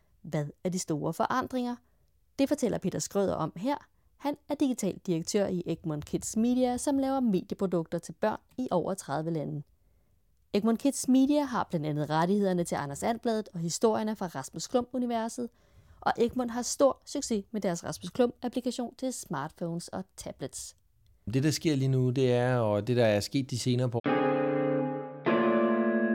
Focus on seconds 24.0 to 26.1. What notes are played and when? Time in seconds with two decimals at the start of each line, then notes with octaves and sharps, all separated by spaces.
24.06 D3 C4 G#4
25.26 A3 A#3 F4 B4 C#5 D5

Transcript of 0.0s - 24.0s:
Hvad er de store forandringer? Det fortæller Peter Skrøder om her. Han er digital direktør i Egmont Kids Media, som laver medieprodukter til børn i over 30 lande. Egmont Kids Media har blandt andet rettighederne til Anders Andbladet og historierne fra Rasmus Klump-universet, og Egmont har stor succes med deres Rasmus Klump-applikation til smartphones og tablets. Det, der sker lige nu, det er, og det, der er sket de senere på